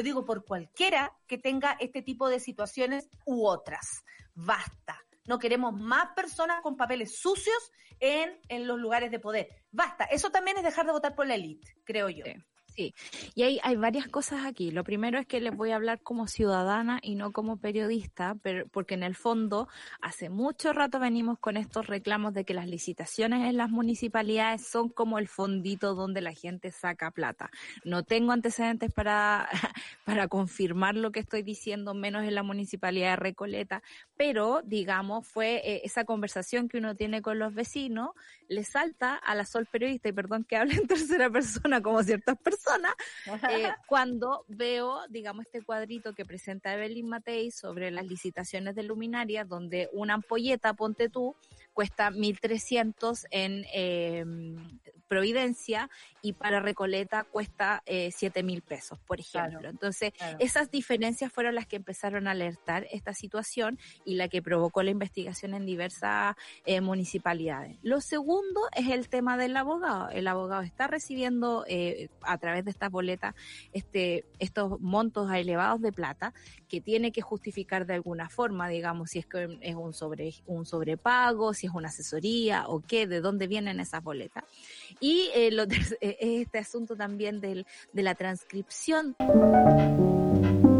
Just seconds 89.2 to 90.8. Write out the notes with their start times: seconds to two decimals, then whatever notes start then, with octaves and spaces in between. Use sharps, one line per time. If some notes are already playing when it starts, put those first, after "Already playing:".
Already playing: C4 D#5 G5
89.29 A3 D5
89.42 D#5
89.54 F#5
89.65 D3 D#5 G5
89.99 F#3
90.31 G2
90.64 C4